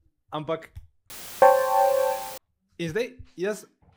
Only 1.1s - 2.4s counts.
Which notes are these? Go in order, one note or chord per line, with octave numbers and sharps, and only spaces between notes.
C5 C#5 G5 A5